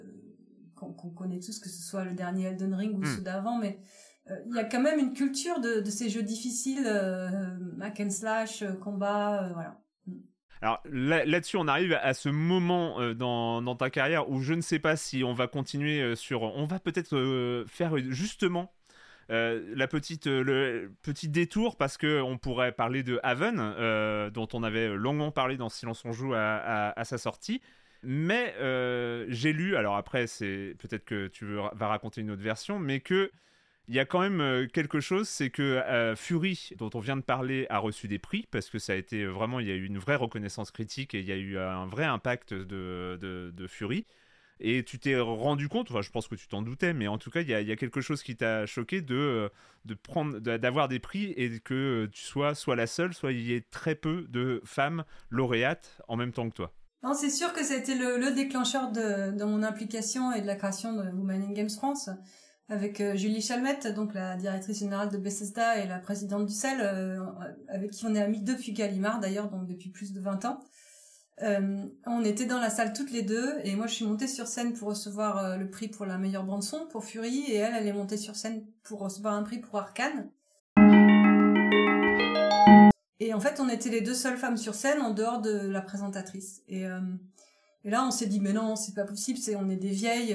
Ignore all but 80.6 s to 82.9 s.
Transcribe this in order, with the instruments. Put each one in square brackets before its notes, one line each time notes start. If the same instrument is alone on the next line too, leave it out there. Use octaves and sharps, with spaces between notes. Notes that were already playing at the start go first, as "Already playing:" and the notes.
[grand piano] G#3 [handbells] D4
[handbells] F4
G#4
D4
D4
F4
G#4
D4
F4
A#4
D#5
G#5
[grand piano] G#3 [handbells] F4